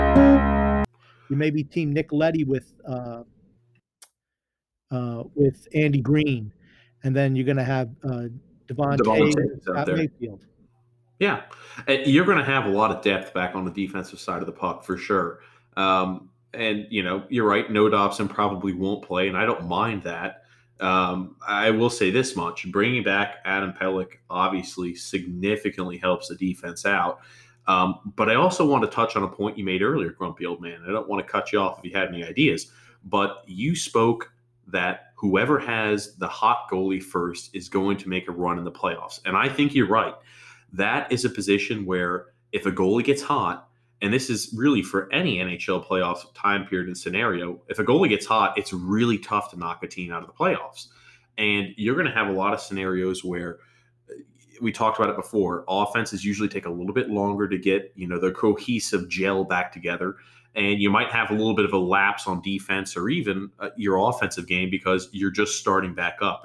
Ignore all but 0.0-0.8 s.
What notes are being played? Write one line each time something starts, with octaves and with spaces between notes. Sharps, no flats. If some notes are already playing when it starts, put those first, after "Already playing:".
Already playing: C#2
C#4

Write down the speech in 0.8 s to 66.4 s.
You maybe team Nick Leddy with uh, uh, with Andy Greene, and then you're gonna have uh, Devon, there. Mayfield. Yeah, you're going to have a lot of depth back on the defensive side of the puck for sure. Um, and you know, you're right. Noah Dobson probably won't play, and I don't mind that. Um, I will say this much: bringing back Adam Pelech obviously significantly helps the defense out. Um, but I also want to touch on a point you made earlier, Grumpy Old Man. I don't want to cut you off if you had any ideas, but you spoke that whoever has the hot goalie first is going to make a run in the playoffs. And I think you're right. That is a position where if a goalie gets hot, and this is really for any NHL playoff time period and scenario. If a goalie gets hot, it's really tough to knock a team out of the playoffs. And you're going to have a lot of scenarios where uh, we talked about it before. Offenses usually take a little bit longer to get, you know, the cohesive gel back together. And you might have a little bit of a lapse on defense or even uh, your offensive game because you're just starting back up.